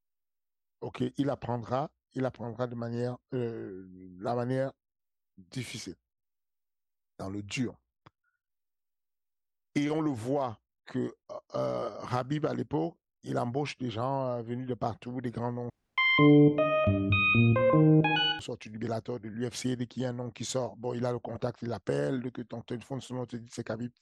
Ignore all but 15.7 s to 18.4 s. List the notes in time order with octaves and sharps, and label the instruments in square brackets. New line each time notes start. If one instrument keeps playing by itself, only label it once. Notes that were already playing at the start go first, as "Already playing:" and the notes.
[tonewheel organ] C6
D3
D#5
G2
D#6
A#2
C5
D#3
G#5
F#6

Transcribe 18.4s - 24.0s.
sortis du Bellator, de l'UFC, dès qu'il y a un nom qui sort, bon, il a le contact, il appelle, dès que ton téléphone sonne, te dit c'est Khabib qui